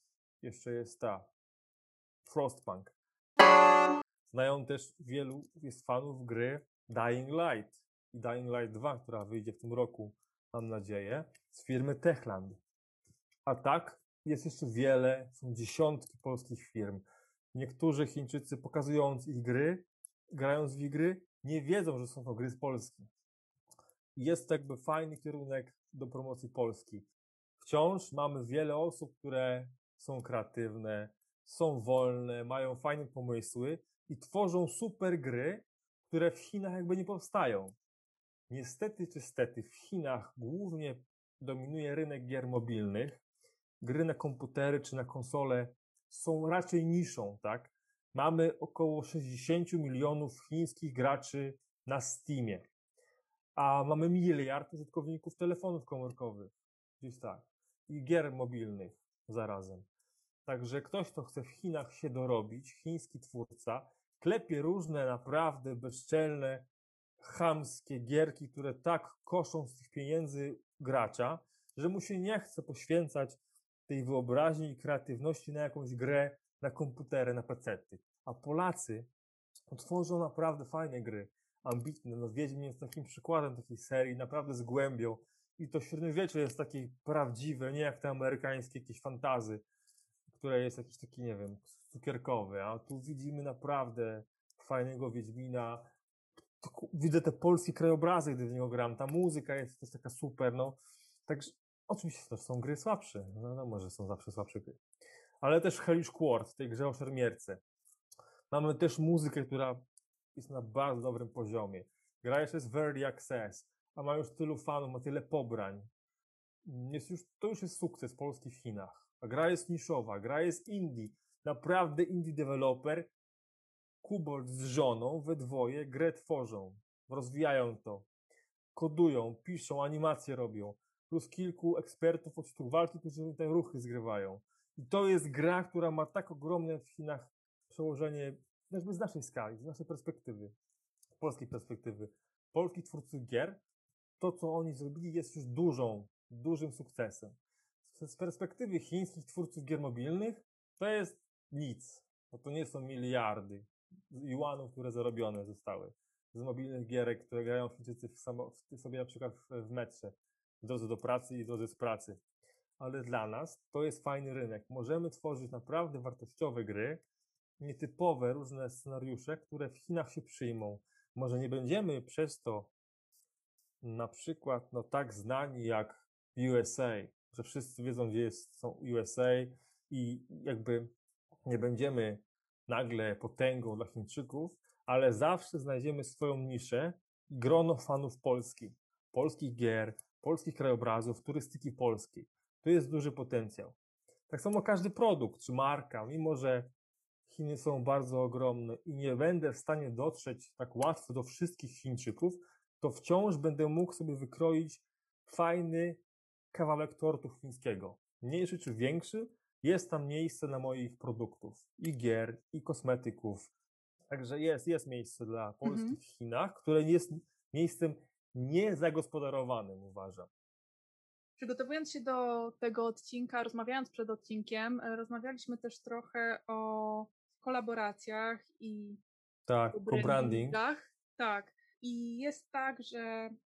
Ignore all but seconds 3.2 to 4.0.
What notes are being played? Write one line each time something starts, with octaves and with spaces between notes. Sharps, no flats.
F#3 D4 G#4 B5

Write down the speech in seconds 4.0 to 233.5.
Znają też wielu jest fanów gry Dying Light i Dying Light 2, która wyjdzie w tym roku, mam nadzieję, z firmy Techland. A tak jest jeszcze wiele, są dziesiątki polskich firm. Niektórzy Chińczycy pokazując ich gry, grając w ich gry, nie wiedzą, że są to gry z Polski. Jest to jakby fajny kierunek do promocji Polski. Wciąż mamy wiele osób, które są kreatywne, są wolne, mają fajne pomysły i tworzą super gry, które w Chinach jakby nie powstają. Niestety czy stety w Chinach głównie dominuje rynek gier mobilnych. Gry na komputery czy na konsole są raczej niszą, tak? Mamy około 60 milionów chińskich graczy na Steamie, a mamy miliard użytkowników telefonów komórkowych, gdzieś tak, i gier mobilnych zarazem. Także ktoś, kto chce w Chinach się dorobić, chiński twórca, klepie różne naprawdę bezczelne, chamskie gierki, które tak koszą z tych pieniędzy gracza, że mu się nie chce poświęcać tej wyobraźni i kreatywności na jakąś grę na komputery, na pecety. A Polacy tworzą naprawdę fajne gry, ambitne. No Wiedźmin jest takim przykładem takiej serii, naprawdę z głębią. I to średniowiecze jest takie prawdziwe, nie jak te amerykańskie jakieś fantazy, które jest jakiś taki, nie wiem, cukierkowy. A tu widzimy naprawdę fajnego Wiedźmina. Widzę te polskie krajobrazy, gdy w niego gram. Ta muzyka jest też taka super, no. Także oczywiście to są gry słabsze. No, no może są zawsze słabsze gry. Ale też Hellish Quart w tej grze o szermierce. Mamy też muzykę, która jest na bardzo dobrym poziomie. Gra jeszcze jest Access, a ma już tylu fanów, ma tyle pobrań. Jest już, to już jest sukces Polski w Chinach. A gra jest niszowa, gra jest indie. Naprawdę indie developer, Kubold z żoną, we dwoje grę tworzą. Rozwijają to. Kodują, piszą, animacje robią. Plus kilku ekspertów od sztuk walki, którzy te ruchy zgrywają. I to jest gra, która ma tak ogromne w Chinach przełożenie, jakby z naszej skali, z naszej perspektywy, polskiej perspektywy. Polski twórcy gier, to co oni zrobili jest już dużą, dużym sukcesem. Z perspektywy chińskich twórców gier mobilnych to jest nic, bo to nie są miliardy juanów, które zarobione zostały z mobilnych gierek, które grają Chińczycy w samo, w, sobie na przykład w, w metrze, w drodze do pracy i w drodze z pracy. Ale dla nas to jest fajny rynek. Możemy tworzyć naprawdę wartościowe gry, nietypowe, różne scenariusze, które w Chinach się przyjmą. Może nie będziemy przez to na przykład no, tak znani jak USA, że wszyscy wiedzą, gdzie jest, są USA i jakby nie będziemy nagle potęgą dla Chińczyków, ale zawsze znajdziemy swoją niszę grono fanów Polski, polskich gier, polskich krajobrazów, turystyki polskiej. Tu jest duży potencjał. Tak samo każdy produkt czy marka, mimo że Chiny są bardzo ogromne i nie będę w stanie dotrzeć tak łatwo do wszystkich Chińczyków, to wciąż będę mógł sobie wykroić fajny kawałek tortu chińskiego. Mniejszy czy większy, jest tam miejsce na moich produktów. I gier, i kosmetyków. Także jest, jest miejsce dla Polski mhm. w Chinach, które jest miejscem niezagospodarowanym, uważam. Przygotowując się do tego odcinka, rozmawiając przed odcinkiem, e, rozmawialiśmy też trochę o kolaboracjach i tak, co-branding. Tak. I jest tak, że